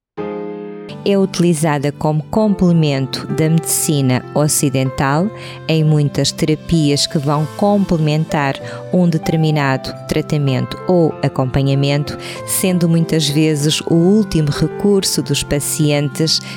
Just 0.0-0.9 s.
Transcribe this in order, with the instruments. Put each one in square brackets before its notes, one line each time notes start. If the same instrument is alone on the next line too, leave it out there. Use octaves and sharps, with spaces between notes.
[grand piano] F3 G#3 D#4 G#4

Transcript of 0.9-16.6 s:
é utilizada como complemento da medicina ocidental em muitas terapias que vão complementar um determinado tratamento ou acompanhamento, sendo muitas vezes o último recurso dos pacientes